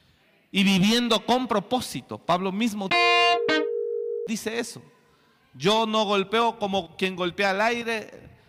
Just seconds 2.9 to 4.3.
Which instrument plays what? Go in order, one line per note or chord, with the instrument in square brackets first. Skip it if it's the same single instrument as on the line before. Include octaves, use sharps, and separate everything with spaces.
[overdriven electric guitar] F4 [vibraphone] A#4
[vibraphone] G#4
[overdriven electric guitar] D#4